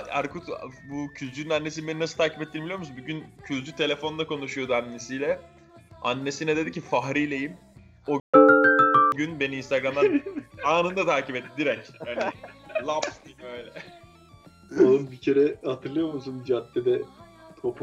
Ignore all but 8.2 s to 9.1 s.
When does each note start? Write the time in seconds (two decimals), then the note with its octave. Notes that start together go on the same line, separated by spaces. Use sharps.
8.34 D4 A4 C5 E6
8.49 F6
8.64 G6
8.79 E6
8.94 D6